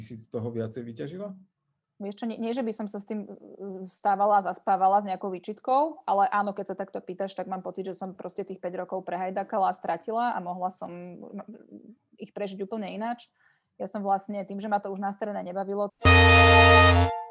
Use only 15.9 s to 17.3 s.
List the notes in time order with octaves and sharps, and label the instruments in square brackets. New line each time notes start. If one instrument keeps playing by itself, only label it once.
[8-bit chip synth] F2 [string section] A#4 F5 A5 [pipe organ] D#5 D#6